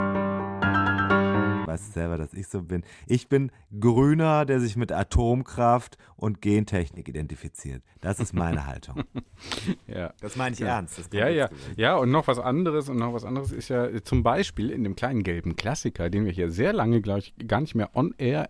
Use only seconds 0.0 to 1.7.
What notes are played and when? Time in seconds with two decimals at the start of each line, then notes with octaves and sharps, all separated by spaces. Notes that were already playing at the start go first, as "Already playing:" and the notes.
Already playing: G2 G3 C6 C#6 F6
0.15 G3
0.40 G3
0.62 G2 F6 G#6
0.74 E6 G6
0.86 G2 F6 G#6
0.98 E6 G6
1.10 G3 C#6 F6
1.34 G#2